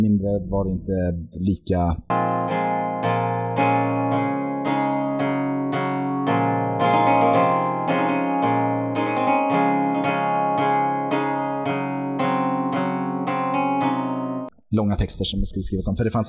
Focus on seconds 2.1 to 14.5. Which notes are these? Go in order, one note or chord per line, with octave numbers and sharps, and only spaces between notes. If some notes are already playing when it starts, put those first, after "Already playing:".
Already playing: A#2 F3 G#3 C4 D#4
A#2 F3 G#3
A#2 F3 G#3
A#2 F3 G#3 C#4
C#3 G#3
C#3 G#3 D#4
C#3 F#3
C#3 F#3 F#4
A#2 F3 G#3
A#2 F3 G#3 F4
D#4
C#4
A#3
C3 F3 G#3 C4
C3 F3 G#3 C#4
D#4
C#4
A#2 G#3
A#2 G#3 D#4
C#4
C4
C#4
C#3 F3 G#3
D#4
C#3 F3 G#3 C#4
C#3 G#3
C#3 G#3 D#4
C#3 F#3
C#3 F#3 C4
C#3 F#3
C#3 F#3 C4
C#4
C3 F#3 D#4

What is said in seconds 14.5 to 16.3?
långa texter som det skulle skrivas om. För det fanns